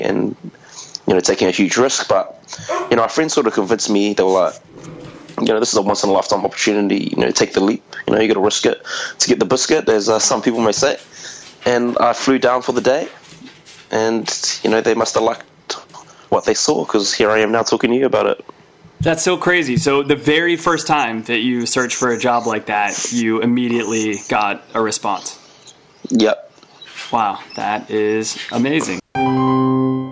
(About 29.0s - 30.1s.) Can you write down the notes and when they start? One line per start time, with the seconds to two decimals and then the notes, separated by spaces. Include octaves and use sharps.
29.15 C3 G5
29.26 B5
29.37 C6
29.47 B5